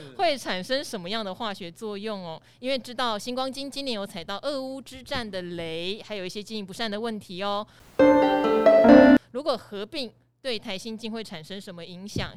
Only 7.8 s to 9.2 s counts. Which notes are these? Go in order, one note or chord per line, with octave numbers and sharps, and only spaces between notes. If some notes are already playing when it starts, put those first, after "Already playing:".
D4 C5
G4
A3
E5
A#3
C4 D4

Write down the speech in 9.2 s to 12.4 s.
如果合并，对台新金会产生什么影响？